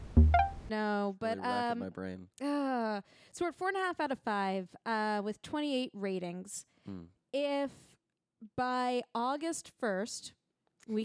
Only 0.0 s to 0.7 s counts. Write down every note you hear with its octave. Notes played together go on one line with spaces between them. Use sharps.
D#2
F5
G5